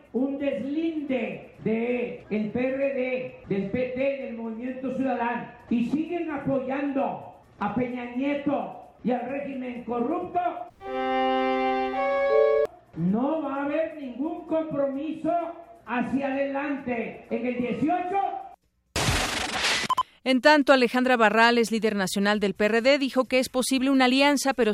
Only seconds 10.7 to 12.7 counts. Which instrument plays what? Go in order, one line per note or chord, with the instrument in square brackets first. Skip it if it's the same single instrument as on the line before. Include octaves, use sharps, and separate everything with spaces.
[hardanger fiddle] C4 G4
C#5
[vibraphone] A4 D5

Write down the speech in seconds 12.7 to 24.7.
no va a haber ningún compromiso hacia adelante. En el 18 en tanto, Alejandra Barrales, líder nacional del PRD, dijo que es posible una alianza, pero